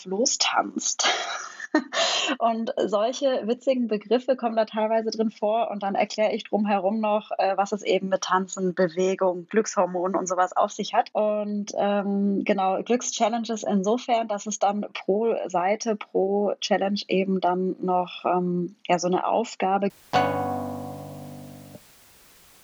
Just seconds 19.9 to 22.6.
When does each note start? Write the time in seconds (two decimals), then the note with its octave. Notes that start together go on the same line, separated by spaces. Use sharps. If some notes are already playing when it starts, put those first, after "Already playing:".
20.13 G1 B3 C#4 F#5